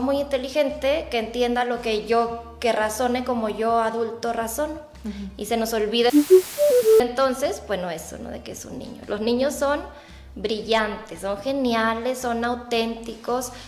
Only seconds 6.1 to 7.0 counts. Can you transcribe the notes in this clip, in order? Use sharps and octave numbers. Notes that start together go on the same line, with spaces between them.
D4
F#4
D5
B4
A4